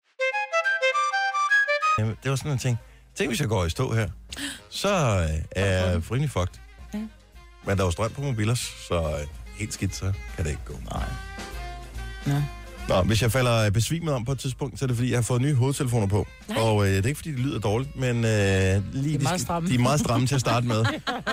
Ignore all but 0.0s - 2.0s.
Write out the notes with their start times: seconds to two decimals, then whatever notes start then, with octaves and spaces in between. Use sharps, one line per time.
0.19 C5
0.33 G#5
0.52 E5
0.65 G6
0.81 C5
0.93 D6
1.12 G5
1.33 D6
1.50 G#6
1.68 D5
1.82 D#6